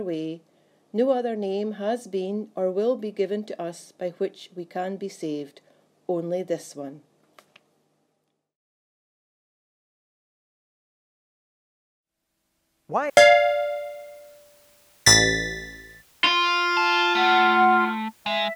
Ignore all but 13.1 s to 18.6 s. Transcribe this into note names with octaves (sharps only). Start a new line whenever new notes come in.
D5 F5
A1 A6 B6
F4
A5
A3 F#5 F6
G#3 E5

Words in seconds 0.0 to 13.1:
way, no other name has been or will be given to us by which we can be saved, only this one. Why